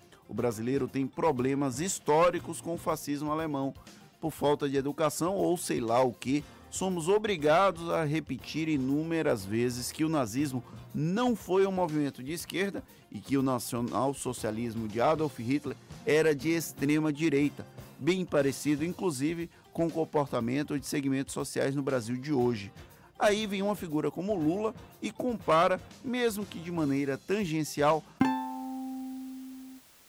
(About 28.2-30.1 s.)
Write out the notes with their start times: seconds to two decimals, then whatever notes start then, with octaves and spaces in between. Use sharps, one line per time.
28.21 C4 A5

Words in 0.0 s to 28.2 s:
O brasileiro tem problemas históricos com o fascismo alemão, por falta de educação ou sei lá o que, somos obrigados a repetir inúmeras vezes que o nazismo não foi um movimento de esquerda e que o nacional-socialismo de Adolf Hitler era de extrema direita, bem parecido inclusive com o comportamento de segmentos sociais no Brasil de hoje. Aí vem uma figura como Lula e compara, mesmo que de maneira tangencial,